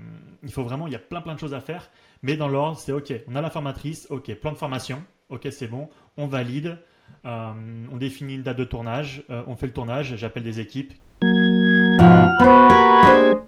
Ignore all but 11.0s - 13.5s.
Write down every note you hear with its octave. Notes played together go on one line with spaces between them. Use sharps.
F#3 A#3 G#6
G#2 B2 F3 F#5 F6
B3 F#4 B4 C5 B5
A#3 G4 A#4 G#6
G#3 D4 C5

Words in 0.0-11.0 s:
il faut vraiment, il y a plein plein de choses à faire. Mais dans l'ordre, c'est ok. On a la formatrice, ok, plan de formation, ok, c'est bon. On valide. Euh, on définit une date de tournage, euh, on fait le tournage, j'appelle des équipes